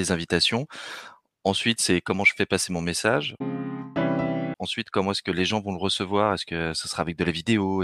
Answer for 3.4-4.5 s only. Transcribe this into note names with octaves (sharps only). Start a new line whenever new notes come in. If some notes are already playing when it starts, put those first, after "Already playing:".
Already playing: C#3 F3 G#3 C4
C3 E3 G3 C#4 E5
E5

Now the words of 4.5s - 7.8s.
Ensuite, comment est-ce que les gens vont le recevoir? Est-ce que ce sera avec de la vidéo?